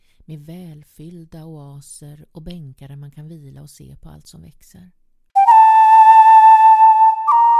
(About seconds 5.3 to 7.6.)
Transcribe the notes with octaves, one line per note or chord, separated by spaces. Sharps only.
G5
A#5
A5
D6
A#5